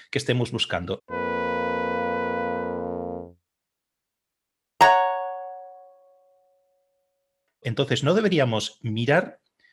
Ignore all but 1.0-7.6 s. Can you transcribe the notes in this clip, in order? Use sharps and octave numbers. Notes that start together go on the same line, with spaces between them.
F2 A#3 B4
C#5 F#5 A#5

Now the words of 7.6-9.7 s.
Entonces, no deberíamos mirar